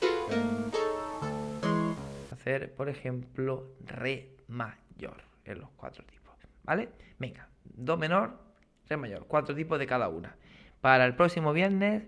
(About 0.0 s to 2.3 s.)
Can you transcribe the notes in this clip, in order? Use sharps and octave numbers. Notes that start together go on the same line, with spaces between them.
F4 F#4 G#4 A4 B4
G#2 A3 A#3
D#4 G#4 A4 C#5
D2 A4
E3 G#3 C#5 C6
C#2